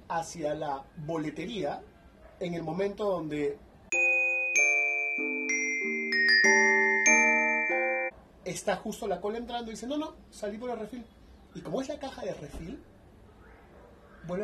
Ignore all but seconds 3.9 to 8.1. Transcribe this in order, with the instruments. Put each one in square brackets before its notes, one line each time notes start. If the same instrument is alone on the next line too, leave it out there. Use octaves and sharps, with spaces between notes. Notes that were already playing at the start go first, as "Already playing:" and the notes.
[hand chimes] F4 C5 G5 [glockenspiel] D#7
[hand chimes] F4 A4 D5 F5 [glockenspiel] D7
[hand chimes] C4 D#4 A4
[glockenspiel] C7
[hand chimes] A#3 D#4 G4
[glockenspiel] A#6
A6
[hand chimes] A3 D#4 G4 D5 A5 [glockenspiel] C7
[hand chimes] A#3 D#4 A#4 D#5 A5 [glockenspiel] D7
[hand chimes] F4 C5 G5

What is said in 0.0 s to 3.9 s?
hacia la boletería en el momento donde